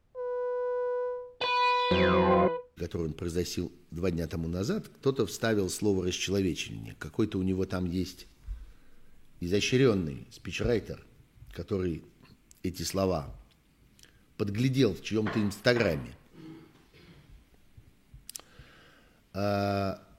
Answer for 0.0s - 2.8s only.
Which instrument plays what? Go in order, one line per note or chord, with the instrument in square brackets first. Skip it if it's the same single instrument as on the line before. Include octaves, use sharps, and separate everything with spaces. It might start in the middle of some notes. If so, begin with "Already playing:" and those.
[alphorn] B4
[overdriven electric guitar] B4 B5
[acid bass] F2 [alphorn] E3 [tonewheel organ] F#3 C5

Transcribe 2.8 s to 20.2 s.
которую он произносил два дня тому назад, кто-то вставил слово «расчеловечение». Какой-то у него там есть изощренный спичрайтер, который эти слова подглядел в чьем-то инстаграме. А,